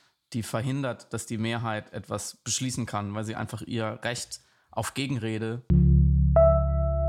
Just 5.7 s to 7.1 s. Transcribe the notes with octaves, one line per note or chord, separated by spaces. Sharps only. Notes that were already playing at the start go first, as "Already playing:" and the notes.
Already playing: C#2 C#3 F3
E5